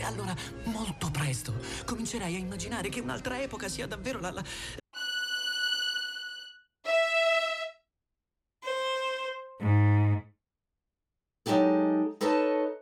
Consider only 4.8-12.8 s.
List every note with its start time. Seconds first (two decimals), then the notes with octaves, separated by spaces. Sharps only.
4.96 F#6
6.85 E5
8.63 C5
9.60 G#2
11.46 F#3 G#3 C4 D#4 G4 A4
12.21 D#4 A4 B4 C#5 D#5 A5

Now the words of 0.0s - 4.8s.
allora molto presto comincerai a immaginare che un'altra epoca sia davvero la, la-